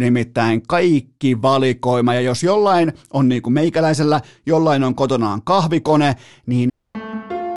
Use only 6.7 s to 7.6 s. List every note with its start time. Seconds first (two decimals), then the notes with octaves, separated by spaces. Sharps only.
6.95 A3
7.13 A3
7.30 F4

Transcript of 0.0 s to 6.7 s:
nimittäin kaikki valikoima. Ja jos jollain on niin kuin meikäläisellä, jollain on kotonaan kahvikone, niin